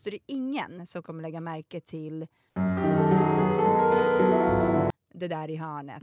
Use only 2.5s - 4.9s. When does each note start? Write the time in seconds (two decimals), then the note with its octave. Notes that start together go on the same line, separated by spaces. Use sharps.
2.56 F#2
2.77 G4
2.84 D#3
2.97 A4
3.11 F#3
3.18 G#4
3.38 B3 G#4
3.58 A4
3.65 G#3
3.79 A#4
3.92 B3
3.99 A#4
4.19 F#3 A4
4.32 E4
4.40 F4
4.47 G#1
4.60 E4
4.74 D3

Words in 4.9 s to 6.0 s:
det där i hörnet.